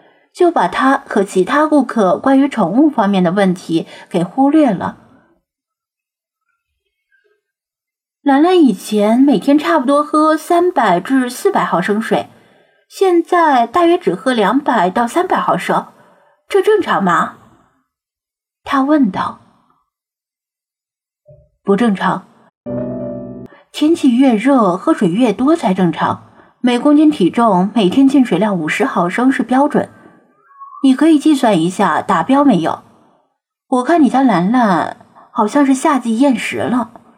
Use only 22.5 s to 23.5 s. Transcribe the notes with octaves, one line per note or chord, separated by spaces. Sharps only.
C2 B2 G3 B3 D5
D#5
E5
D5